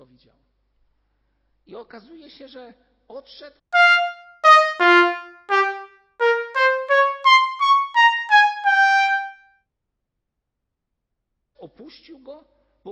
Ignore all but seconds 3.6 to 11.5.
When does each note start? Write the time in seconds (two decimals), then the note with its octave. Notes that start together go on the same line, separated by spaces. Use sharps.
3.75 F5
4.45 D#5
4.80 F4
5.50 G4
6.21 A#4
6.56 C5
6.90 C#5
7.25 C6
7.61 C#6
7.96 A#5
8.31 G#5
8.66 G5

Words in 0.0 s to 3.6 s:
widział. I okazuje się, że odszedł,